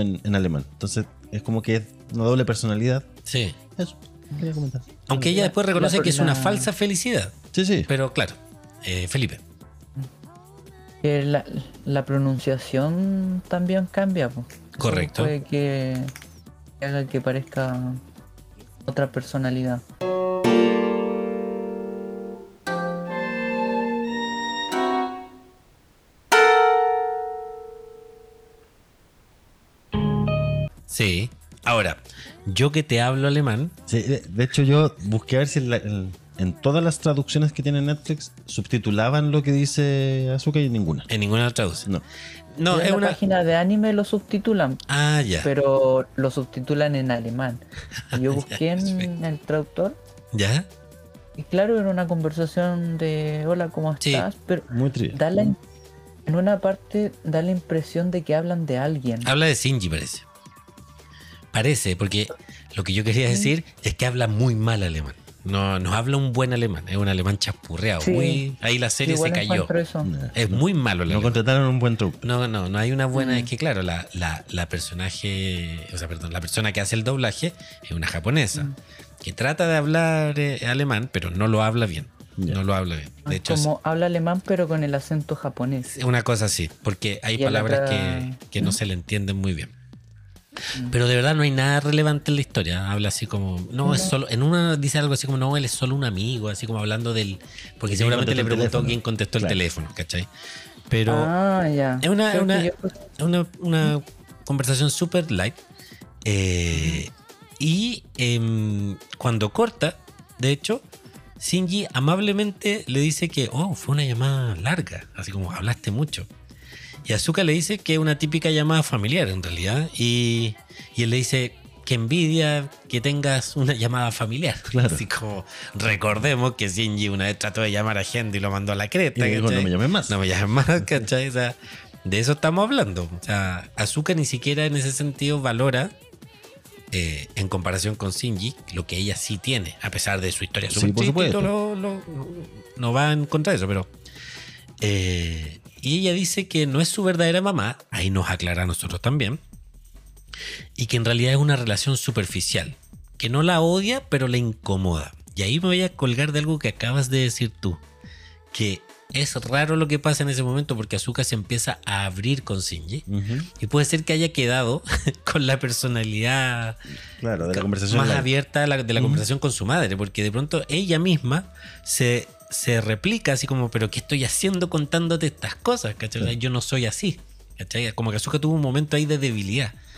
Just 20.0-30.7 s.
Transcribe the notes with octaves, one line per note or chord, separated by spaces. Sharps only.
F#3
G3 A#3 F4 A4
C#2 F3 G4
G3 A#3 C5 A5
G2 A#5 A#6
C4 E4 F#4 F#5 G5
A4 A#4 F#5
D1 G#3
D#5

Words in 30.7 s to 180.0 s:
Sí. Ahora, yo que te hablo alemán, Sí, de, de hecho, yo busqué a ver si en, la- en- en todas las traducciones que tiene Netflix subtitulaban lo que dice Azuka y ninguna. en ninguna la traduce. No. No, en es la una. página de anime lo subtitulan, Ah, ya. pero lo subtitulan en alemán. Y yo busqué en perfecto. el traductor ¿Ya? y claro, era una conversación de hola, ¿cómo Sí. estás? Pero Muy triste. da la- en una parte da la impresión de que hablan de alguien. Habla de Shinji, parece. Parece, porque lo que yo quería decir es que habla muy mal alemán. No, no habla un buen alemán, es un alemán chaspurreado. Sí. Muy, ahí la serie se cayó. Es muy malo el no contrataron un buen truco. No, no, no hay una buena. Mm. Es que, claro, la, la, la personaje, o sea, perdón, la persona que hace el doblaje es una japonesa Mm. que trata de hablar eh, alemán, pero no lo habla bien. No lo habla bien. De hecho, es- Como habla alemán, pero con el acento japonés. es una cosa así, porque hay palabras otra- que, que no ¿Mm? se le entienden muy bien. Pero de verdad no hay nada relevante en la historia. Habla así como, no, es solo, en una dice algo así como, no, él es solo un amigo, así como hablando del, porque ¿Quién seguramente le preguntó teléfono? quién contestó el Claro. teléfono, ¿cachai? Pero ah, ya. es una, yo- pues, es una, una conversación súper light. Eh, y em, cuando corta, de hecho, Shinji amablemente le dice que, oh, fue una llamada larga, así como hablaste mucho. Y Azuka le dice que es una típica llamada familiar en realidad. Y, y él le dice que envidia que tengas una llamada familiar. Claro. Así como recordemos que Shinji una vez trató de llamar a gente y lo mandó a la creta. no me llames más. No me llames más, ¿cachai? O sea, de eso estamos hablando. O sea, Azuka ni siquiera en ese sentido valora, eh, en comparación con Shinji, lo que ella sí tiene, a pesar de su historia Sí, por supuesto. todo lo- lo- no va en contra de eso, pero. eh, y ella dice que no es su verdadera mamá, ahí nos aclara a nosotros también, y que en realidad es una relación superficial, que no la odia, pero la incomoda. Y ahí me voy a colgar de algo que acabas de decir tú, que es raro lo que pasa en ese momento porque Azuka se empieza a abrir con Shinji. Y puede ser que haya quedado con la personalidad Claro, de la conversación. más abierta de la, de la Ujú. conversación con su madre, porque de pronto ella misma se, se replica así como, pero ¿qué estoy haciendo contándote estas cosas? ¿cachai? O sea, Sí. Yo no soy así. ¿cachai? Como que Azuka tuvo un momento ahí de debilidad,